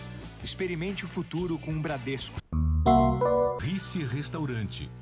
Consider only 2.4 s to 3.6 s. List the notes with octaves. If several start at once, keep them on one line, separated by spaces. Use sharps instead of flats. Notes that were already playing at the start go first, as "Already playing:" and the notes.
D#2
C2 A#3 F#4 E5 C6
B4 D5